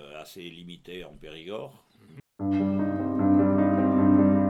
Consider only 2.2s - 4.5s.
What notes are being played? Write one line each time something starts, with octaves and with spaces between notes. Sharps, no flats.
G2
G3
D#4
C4
G2
G3
D#4
C4
G2
G3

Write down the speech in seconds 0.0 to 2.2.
assez limité en Périgord. Mhm.